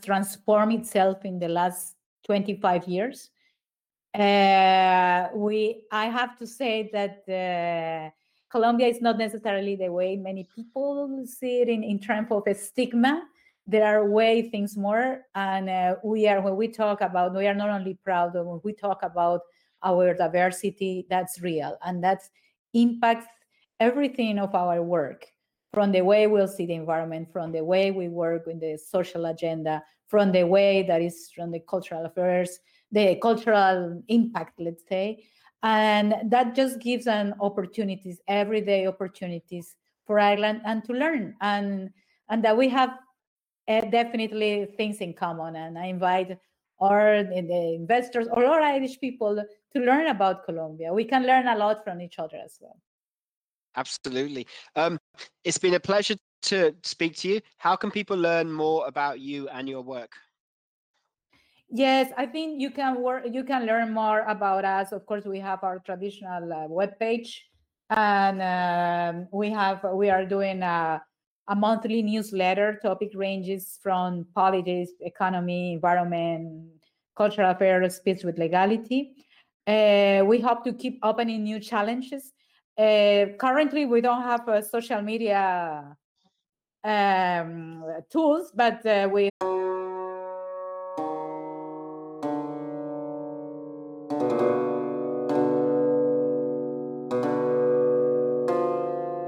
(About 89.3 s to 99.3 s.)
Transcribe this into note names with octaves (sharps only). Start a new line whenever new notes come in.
F#3
D#3
D3
D3
B2
A#2
B2
D3
B2
B2
D3
F3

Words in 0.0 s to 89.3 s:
transformed itself in the last 25 years. Uh, we, I have to say that uh, Colombia is not necessarily the way many people see it in, in terms of a stigma. There are way things more, and uh, we are when we talk about we are not only proud, but when we talk about our diversity, that's real, and that impacts everything of our work from the way we'll see the environment, from the way we work in the social agenda, from the way that is from the cultural affairs, the cultural impact, let's say and that just gives an opportunities everyday opportunities for ireland and to learn and and that we have uh, definitely things in common and i invite or the investors or all Irish people to learn about Colombia. We can learn a lot from each other as well. Absolutely. Um, it's been a pleasure to speak to you. How can people learn more about you and your work? Yes, I think you can work. You can learn more about us. Of course, we have our traditional uh, web page, and um, we have we are doing a, a monthly newsletter. Topic ranges from politics, economy, environment, cultural affairs, peace with legality. Uh, we hope to keep opening new challenges. Uh, currently, we don't have a social media um, tools, but uh, we